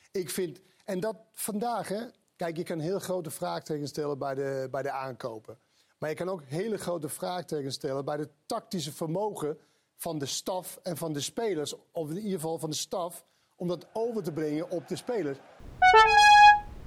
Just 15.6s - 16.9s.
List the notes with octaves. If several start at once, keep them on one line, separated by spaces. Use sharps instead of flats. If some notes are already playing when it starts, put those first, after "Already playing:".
F#5
A4
G#5
G#5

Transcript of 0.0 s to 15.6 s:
Ik vind, en dat vandaag, hè. Kijk, je kan heel grote vraagtekens stellen bij de, bij de aankopen. Maar je kan ook hele grote vraagtekens stellen bij het tactische vermogen van de staf en van de spelers. Of in ieder geval van de staf, om dat over te brengen op de spelers.